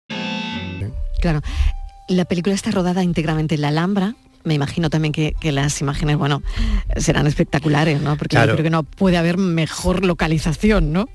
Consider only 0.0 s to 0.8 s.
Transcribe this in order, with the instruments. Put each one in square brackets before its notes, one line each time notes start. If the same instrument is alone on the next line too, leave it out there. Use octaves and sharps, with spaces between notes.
[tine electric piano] F3 G#3 B3 [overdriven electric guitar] A#3 A5
[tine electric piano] F#2 E3 F#3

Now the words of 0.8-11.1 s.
¿eh? Claro. La película está rodada íntegramente en la Alhambra, me imagino también que, las imágenes, bueno, serán espectaculares, ¿no? Porque yo creo que no puede haber mejor localización, ¿no?